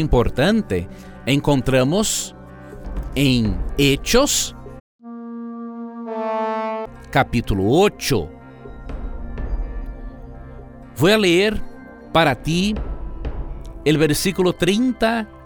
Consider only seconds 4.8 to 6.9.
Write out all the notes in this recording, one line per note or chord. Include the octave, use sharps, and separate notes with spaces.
A#3
A3